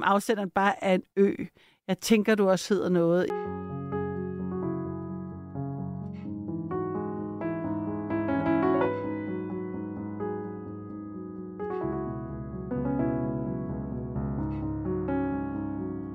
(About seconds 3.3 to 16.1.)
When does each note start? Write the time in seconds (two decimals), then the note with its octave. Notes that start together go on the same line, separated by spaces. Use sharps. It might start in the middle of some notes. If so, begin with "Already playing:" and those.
Already playing: F#3 G#4
3.45 F#2
3.70 C#3
3.92 F#2 G#4
4.15 F#3
4.39 F#2
4.51 F#4
4.62 C#3 E4
4.85 F#2
5.09 F#3
5.32 F#2
5.55 C#3
5.78 F#2
6.01 G#3
6.25 G#2
6.48 E3
6.71 G#2 F#4
6.95 G#3
7.18 G#2
7.41 E3 E4
7.64 G#2
7.87 G#3
8.10 G#2 E4
8.28 C#4
8.34 E3
8.40 C#4
8.46 E4
8.57 G#2
8.63 F#4
8.74 C#5
8.81 G#2 B4
9.04 G#2
9.28 F#3
9.50 F#3
9.74 G#2
9.96 G#2
10.20 F#3 G#4
10.43 F#3
10.66 G#2
10.90 G#2
11.14 F#3
11.36 F#3
11.59 F#3 G#4
11.70 F#4
11.81 C#2 E4
11.92 F#4
12.06 B2
12.29 C#2
12.53 F#3
12.71 C#2 B3
12.85 C#4
12.99 B2 E4
13.23 C#2
13.46 F#3
13.69 C#2
13.92 B2
14.15 C#2
14.38 G#2
14.62 G#2
14.85 F#3
15.08 F#3 C#4
15.32 G#2
15.54 G#2
15.78 F#3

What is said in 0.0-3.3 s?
afsenderen bare er en ø. Jeg tænker, du også hedder noget.